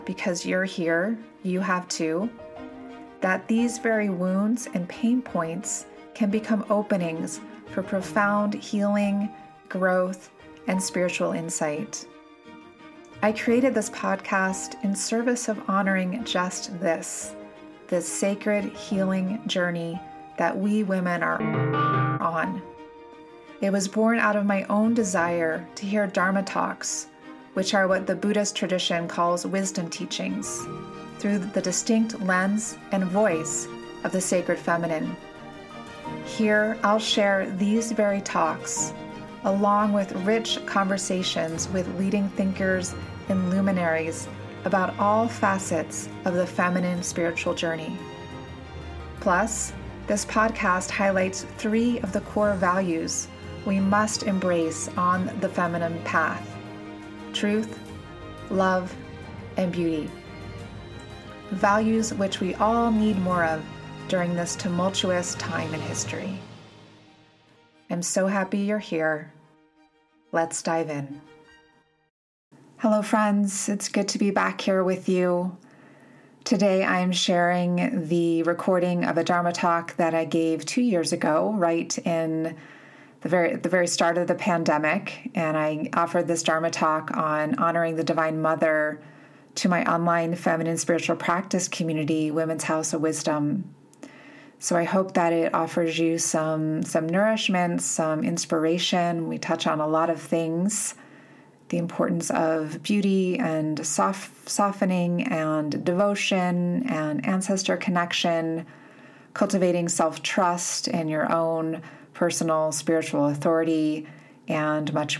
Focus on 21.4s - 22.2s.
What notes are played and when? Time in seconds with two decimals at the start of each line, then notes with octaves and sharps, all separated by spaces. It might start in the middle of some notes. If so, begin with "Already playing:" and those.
Already playing: D#3 A3
21.53 C3
21.73 D#3 D4
21.93 C3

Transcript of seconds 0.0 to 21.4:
because you're here, you have too, that these very wounds and pain points can become openings for profound healing, growth, and spiritual insight. I created this podcast in service of honoring just this this sacred healing journey that we women are